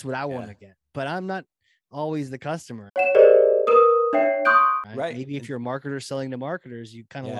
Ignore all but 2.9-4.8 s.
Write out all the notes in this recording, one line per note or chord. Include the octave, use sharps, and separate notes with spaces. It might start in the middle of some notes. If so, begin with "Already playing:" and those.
C#5 F#5 E7
G4 G#4 A#4 C5 D5 D#5
A#4 B4 D#6
D4 C#5 E5 G5 C7
C6 C#6 D#6 F#6 G6 D7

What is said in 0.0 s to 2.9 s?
what I want to get. But I'm not always the customer.